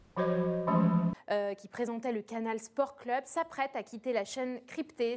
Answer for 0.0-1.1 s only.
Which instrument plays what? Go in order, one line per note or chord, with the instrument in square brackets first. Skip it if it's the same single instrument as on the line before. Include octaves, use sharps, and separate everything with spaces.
[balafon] F3 F#3 F#4 C5 C#5 D#5
E3 F3 G#3 A3 C#4 C#5